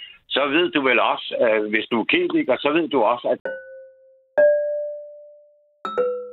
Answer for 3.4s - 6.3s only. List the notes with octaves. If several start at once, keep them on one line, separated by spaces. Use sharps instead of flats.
C5
D5
E6
B4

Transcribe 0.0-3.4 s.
så ved du vel også, øh, hvis du er kemiker, så ved du også, at